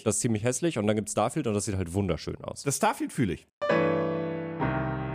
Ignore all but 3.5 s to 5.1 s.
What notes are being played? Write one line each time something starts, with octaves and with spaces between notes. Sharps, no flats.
D5
G2 E3 A3 B4 C#5
C2 C3 D#3